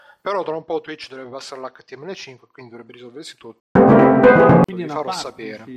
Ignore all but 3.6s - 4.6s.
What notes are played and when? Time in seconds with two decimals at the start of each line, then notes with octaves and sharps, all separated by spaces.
3.75 G3 A3 B3 C4 F4
3.88 C#3 A3 E4 G4 A#4
3.99 C4 E4
4.23 G#3 B3 B4 C5
4.35 E3 E4 G4 G#4
4.49 C#3 F3 A#3 C#4